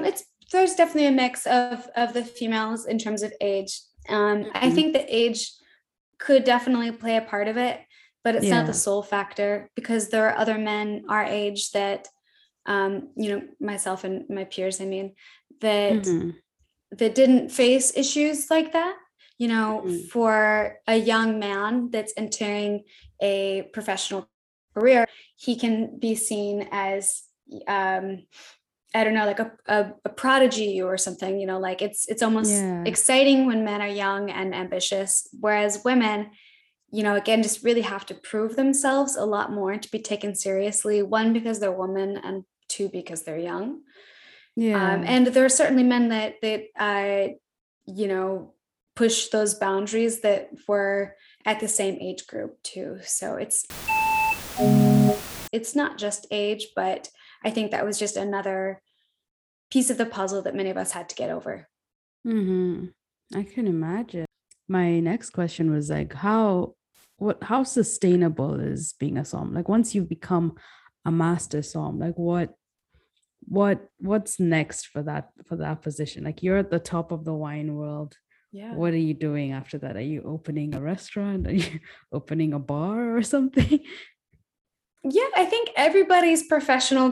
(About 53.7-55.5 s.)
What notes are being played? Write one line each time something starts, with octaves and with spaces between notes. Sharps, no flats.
A5
C#3 G#3 B3